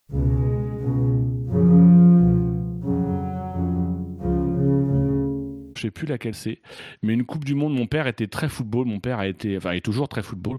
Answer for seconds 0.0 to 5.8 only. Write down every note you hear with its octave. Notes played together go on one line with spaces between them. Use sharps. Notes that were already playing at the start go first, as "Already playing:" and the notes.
C#2 B2 G#3
C#2 B2
F#2 C#3 F3
C#2 B2
F2 C#3 F#3
F2 C#3
C#2 C#3 F3
C#3
D2 C#3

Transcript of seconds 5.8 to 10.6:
je sais plus laquelle c'est, mais une Coupe du Monde. Mon père était très football. Mon père a été, enfin, est toujours très football.